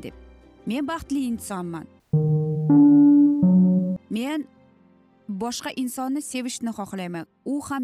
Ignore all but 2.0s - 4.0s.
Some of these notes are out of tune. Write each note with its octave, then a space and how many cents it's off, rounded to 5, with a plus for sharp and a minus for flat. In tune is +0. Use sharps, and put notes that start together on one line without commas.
D#3 -15
D4 -30
F#3 -15